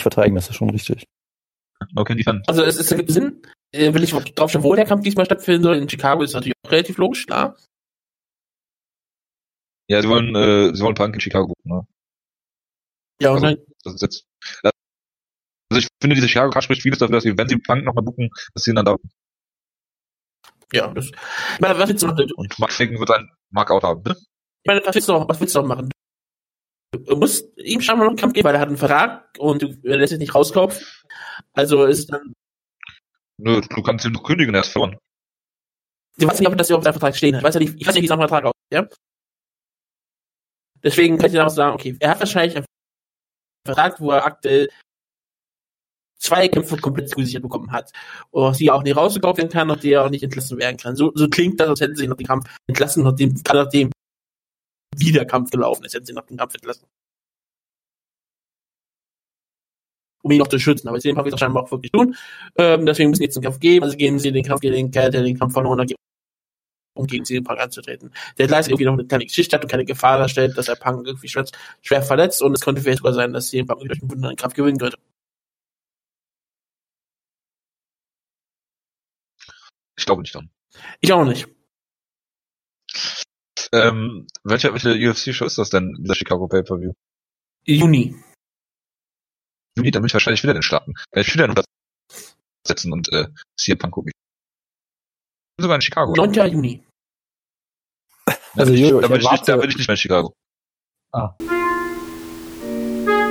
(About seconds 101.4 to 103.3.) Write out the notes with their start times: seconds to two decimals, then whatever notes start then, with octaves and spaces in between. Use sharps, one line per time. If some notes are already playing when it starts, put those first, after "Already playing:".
Already playing: B3 E4 G#4
101.49 F4
102.60 A#3 D4 F#4 A#4 D5
103.07 G#4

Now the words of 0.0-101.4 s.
verteidigen, das ist schon richtig. Okay, die Fan. Also es, es ergibt Sinn. Äh, will ich drauf schauen, wo der Kampf diesmal stattfinden soll. In Chicago ist natürlich auch relativ logisch, klar. Ja, sie wollen, äh, sie wollen Punk in Chicago gucken, ne? Ja, und Also- dann, Das ist jetzt. Also ich finde, diese Chicago Card spricht vieles dafür, dass sie, wenn sie Punk nochmal buchen, dass sie ihn dann da ja, das, ich meine, was willst du machen? und Mark Fagan wird ein Markout haben, bitte? Ich meine, was willst du noch, was willst du noch machen? Du musst ihm scheinbar noch einen Kampf geben, weil er hat einen Vertrag und du er lässt sich nicht rauskaufen. Also ist dann, Nö, du kannst ihn noch kündigen, er ist verloren. ich weiß nicht, ob das überhaupt seinen Vertrag stehen hat. Ich weiß ja nicht, ich weiß nicht, wie sein Vertrag aussieht, ja? Deswegen kann ich dann auch sagen, okay, er hat wahrscheinlich einen Vertrag, wo er aktuell zwei Kämpfe komplett zugesichert bekommen hat. Und aus die auch nicht rausgekauft werden kann, nachdem er auch nicht entlassen werden kann. So, so klingt das, als hätten sie noch den Kampf entlassen, nachdem, nachdem wie der Kampf gelaufen ist, hätten sie noch den Kampf entlassen. Um ihn noch zu schützen. Aber den Kampf wird er scheinbar auch wirklich tun. Ähm, deswegen müssen sie jetzt den Kampf geben. Also geben sie den Kampf gegen den Kerl, der den Kampf verloren hat, um gegen CM Punk anzutreten. Der leider irgendwie noch eine kleine Geschichte hat und keine Gefahr darstellt, dass er Punk irgendwie schwer, schwer verletzt und es könnte vielleicht sogar sein, dass CM Punk durch einen Wunder den Kampf gewinnen könnte. Ich glaube nicht dran. Ich auch nicht. Ähm, welche, welche UFC-Show ist das denn, dieser Chicago Pay-Per-View? Juni. Juni, dann bin ich wahrscheinlich wieder in den Staaten. Werde ich wieder in setzen und äh, CM Punk gucken. Ich bin sogar in Chicago. 9. Juni. Also, da bin ich, Jojo, da ich bin ich, nicht, da bin ich nicht mehr in Chicago. Ah,